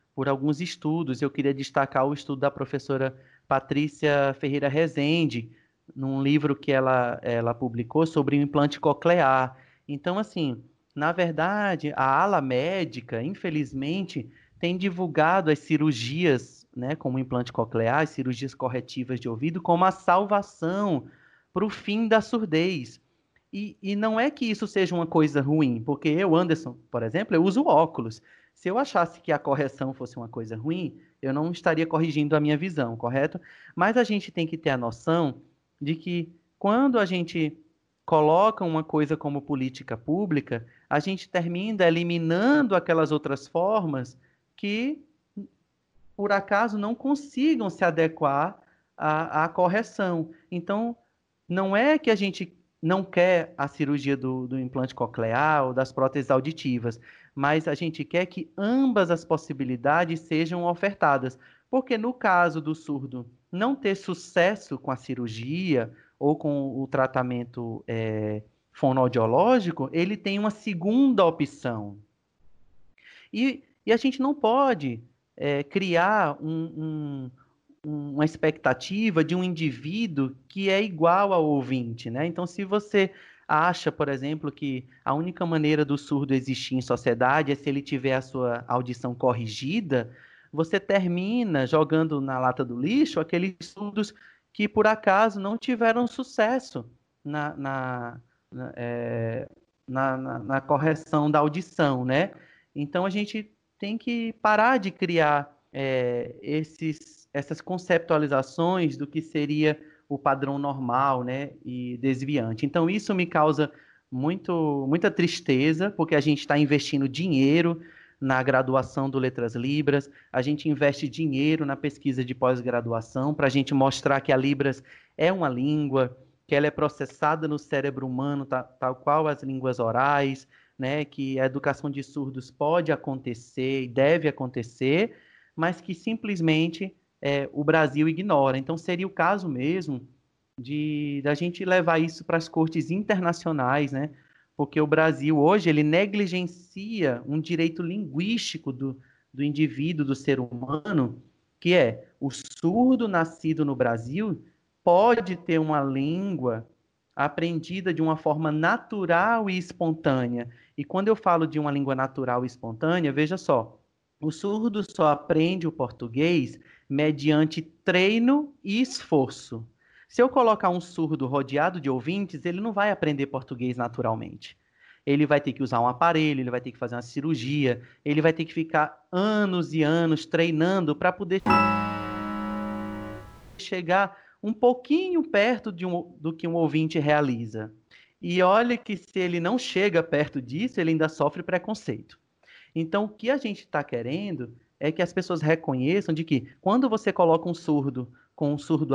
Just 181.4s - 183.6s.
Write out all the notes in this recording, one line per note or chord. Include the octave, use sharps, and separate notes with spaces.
G#2 F#3 G#5 B5 E6 E7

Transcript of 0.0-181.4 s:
por alguns estudos. Eu queria destacar o estudo da professora Patrícia Ferreira Rezende, num livro que ela, ela publicou sobre o implante coclear. Então, assim, na verdade, a ala médica, infelizmente, tem divulgado as cirurgias, né, como implante coclear, as cirurgias corretivas de ouvido, como a salvação para o fim da surdez. E, e não é que isso seja uma coisa ruim, porque eu, Anderson, por exemplo, eu uso óculos. Se eu achasse que a correção fosse uma coisa ruim, eu não estaria corrigindo a minha visão, correto? Mas a gente tem que ter a noção de que quando a gente coloca uma coisa como política pública, a gente termina eliminando aquelas outras formas que, por acaso, não consigam se adequar à, à correção. Então, não é que a gente não quer a cirurgia do, do, implante coclear ou das próteses auditivas, mas a gente quer que ambas as possibilidades sejam ofertadas. Porque no caso do surdo não ter sucesso com a cirurgia ou com o tratamento é, fonoaudiológico, ele tem uma segunda opção. E, e a gente não pode é, criar um, um, uma expectativa de um indivíduo que é igual ao ouvinte. Né? Então, se você acha, por exemplo, que a única maneira do surdo existir em sociedade é se ele tiver a sua audição corrigida, você termina jogando na lata do lixo aqueles surdos que por acaso não tiveram sucesso na, na, na, é, na, na correção da audição, né? Então a gente tem que parar de criar é, esses, essas conceptualizações do que seria o padrão normal, né, e desviante. Então isso me causa muito, muita tristeza, porque a gente está investindo dinheiro na graduação do Letras Libras, a gente investe dinheiro na pesquisa de pós-graduação para a gente mostrar que a Libras é uma língua, que ela é processada no cérebro humano, tal, tal qual as línguas orais, né, que a educação de surdos pode acontecer e deve acontecer, mas que simplesmente é, o Brasil ignora. Então seria o caso mesmo de da gente levar isso para as cortes internacionais, né? porque o Brasil hoje ele negligencia um direito linguístico do, do indivíduo, do ser humano, que é o surdo nascido no Brasil pode ter uma língua aprendida de uma forma natural e espontânea. E quando eu falo de uma língua natural e espontânea, veja só, o surdo só aprende o português mediante treino e esforço. Se eu colocar um surdo rodeado de ouvintes, ele não vai aprender português naturalmente. Ele vai ter que usar um aparelho, ele vai ter que fazer uma cirurgia, ele vai ter que ficar anos e anos treinando para poder